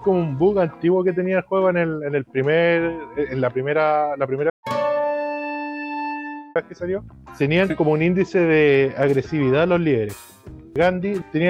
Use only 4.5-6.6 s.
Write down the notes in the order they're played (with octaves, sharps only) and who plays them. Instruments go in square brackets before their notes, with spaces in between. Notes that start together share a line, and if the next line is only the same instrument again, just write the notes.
[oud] D4 C#5 [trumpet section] A5